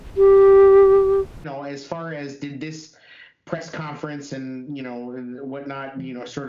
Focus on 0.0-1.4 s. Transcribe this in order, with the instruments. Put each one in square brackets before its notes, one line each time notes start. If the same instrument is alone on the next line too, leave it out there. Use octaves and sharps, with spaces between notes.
[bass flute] G4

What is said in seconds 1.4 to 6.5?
know, as far as did this press conference and you know whatnot, you know, sort